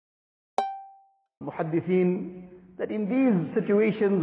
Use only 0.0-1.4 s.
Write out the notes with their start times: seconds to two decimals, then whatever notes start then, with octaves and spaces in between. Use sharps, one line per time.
0.58 G5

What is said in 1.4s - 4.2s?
muhaddithin, that in these situations